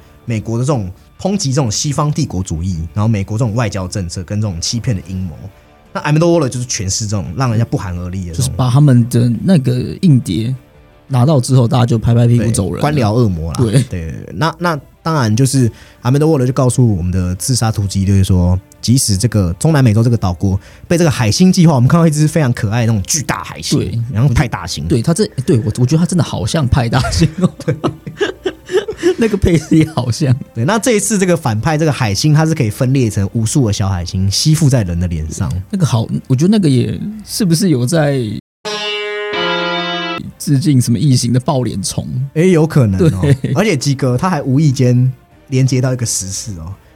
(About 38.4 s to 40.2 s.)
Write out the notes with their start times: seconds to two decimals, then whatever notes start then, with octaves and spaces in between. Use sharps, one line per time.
38.65 G#3
39.34 F3 E4 B5